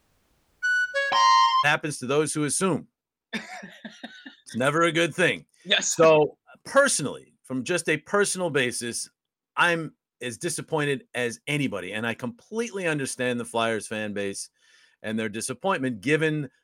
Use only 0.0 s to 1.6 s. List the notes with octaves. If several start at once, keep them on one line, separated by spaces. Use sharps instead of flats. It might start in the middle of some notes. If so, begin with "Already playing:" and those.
F#6
C#5
A#5 C6